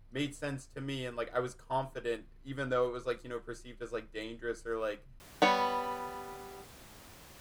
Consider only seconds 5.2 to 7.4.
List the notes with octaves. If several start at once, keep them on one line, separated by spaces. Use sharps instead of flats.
G3 B3 C#5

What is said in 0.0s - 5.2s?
made sense to me and like i was confident even though it was like you know perceived as like dangerous or like